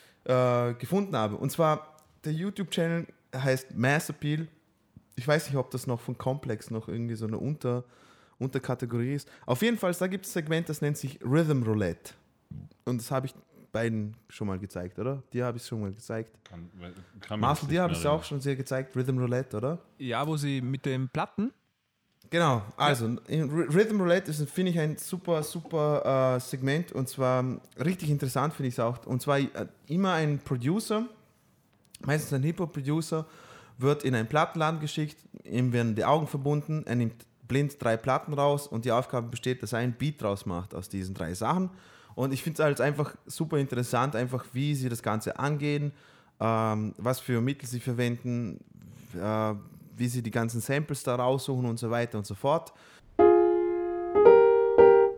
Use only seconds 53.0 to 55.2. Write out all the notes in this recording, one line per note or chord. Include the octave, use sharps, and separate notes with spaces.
F4 G#4
G#4
G4 A#4
G4 A#4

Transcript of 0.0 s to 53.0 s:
äh, gefunden habe. Und zwar, der YouTube-Channel heißt Mass Appeal. Ich weiß nicht, ob das noch von Complex noch irgendwie so eine Unter, Unterkategorie ist. Auf jeden Fall, da gibt es ein Segment, das nennt sich Rhythm Roulette. Und das habe ich beiden schon mal gezeigt, oder? Dir habe ich es schon mal gezeigt. Kann, kann Marcel, dir habe ich es auch schon sehr gezeigt, Rhythm Roulette, oder? Ja, wo sie mit den Platten. Genau, also Rhythm Roulette ist, finde ich, ein super, super äh, Segment und zwar richtig interessant finde ich es auch. Und zwar äh, immer ein Producer, meistens ein Hip-Hop-Producer, wird in einen Plattenladen geschickt, ihm werden die Augen verbunden, er nimmt blind drei Platten raus und die Aufgabe besteht, dass er einen Beat draus macht aus diesen drei Sachen. Und ich finde es halt einfach super interessant, einfach wie sie das Ganze angehen, ähm, was für Mittel sie verwenden, äh, wie sie die ganzen Samples da raussuchen und so weiter und so fort.